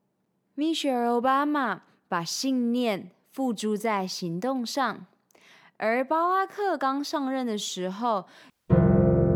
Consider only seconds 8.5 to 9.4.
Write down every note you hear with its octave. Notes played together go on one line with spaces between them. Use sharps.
D#1 C2 F2